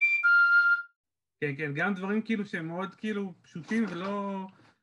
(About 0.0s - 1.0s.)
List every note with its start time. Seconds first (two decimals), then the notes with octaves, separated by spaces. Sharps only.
0.01 D7
0.24 F6